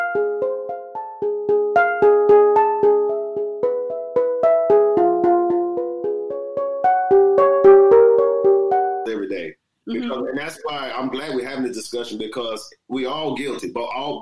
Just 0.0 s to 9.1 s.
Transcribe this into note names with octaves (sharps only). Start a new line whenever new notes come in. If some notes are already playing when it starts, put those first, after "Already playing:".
Already playing: F5
G#4
C5
F5
A5
G#4
G#4
F5
G#4
G#4
A5
G#4
E5
G#4
B4
E5
B4
E5
G#4
F4
F4
F4
B4
G#4
C#5
C#5
F#5
G4
C#5
G4
A#4
C#5
G4
F#5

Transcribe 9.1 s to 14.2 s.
every day. Because, Mhm. And that's why I'm glad we're having the discussion because we all guilty. But all